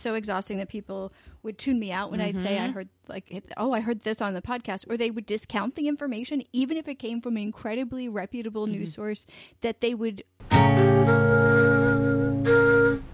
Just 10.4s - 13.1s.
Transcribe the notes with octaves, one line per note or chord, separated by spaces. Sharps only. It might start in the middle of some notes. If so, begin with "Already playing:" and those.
A2 C#3 C#4 A#5
G4
A#4
A#4